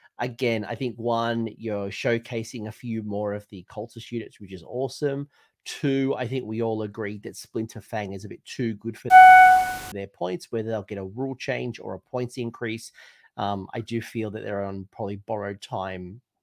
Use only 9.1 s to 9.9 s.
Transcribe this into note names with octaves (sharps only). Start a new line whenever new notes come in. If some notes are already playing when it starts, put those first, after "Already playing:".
Already playing: F#5